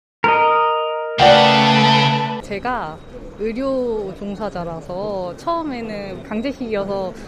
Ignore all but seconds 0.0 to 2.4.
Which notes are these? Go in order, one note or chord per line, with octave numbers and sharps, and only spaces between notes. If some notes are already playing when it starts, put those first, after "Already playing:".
A#4 D#5
C#3 A3 B4 D5 F#5 G5 A5